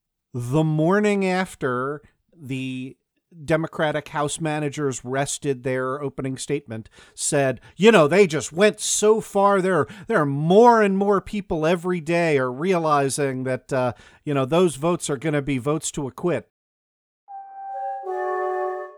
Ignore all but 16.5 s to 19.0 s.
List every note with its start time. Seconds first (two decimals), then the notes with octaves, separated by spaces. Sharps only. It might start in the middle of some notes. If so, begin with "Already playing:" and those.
17.30 G5
17.70 C#5
18.05 F#4 G#4 D5 C#6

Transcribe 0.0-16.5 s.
the morning after the Democratic House managers rested their opening statement said, you know, they just went so far. There, there are more and more people every day are realizing that, uh, you know, those votes are going to be votes to acquit.